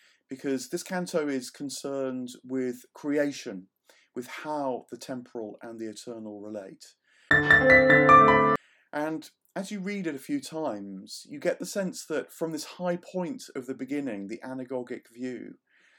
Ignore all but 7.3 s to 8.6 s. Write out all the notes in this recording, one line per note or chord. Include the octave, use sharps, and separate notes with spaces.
D3 A6
A6
C4
B6
D3 A6
D6
A3
B5